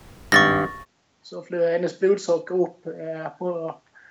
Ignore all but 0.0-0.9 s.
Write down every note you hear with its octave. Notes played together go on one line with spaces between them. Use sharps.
G#1 G2 C#6 A6 A#6